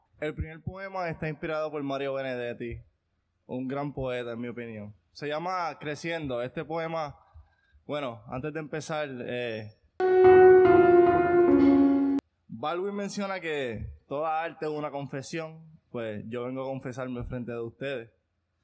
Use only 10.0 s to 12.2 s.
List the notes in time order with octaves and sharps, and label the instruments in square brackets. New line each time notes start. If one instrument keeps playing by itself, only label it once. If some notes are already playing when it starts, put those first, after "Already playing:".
Already playing: [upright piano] F#4
F#4
F4
F4
C#4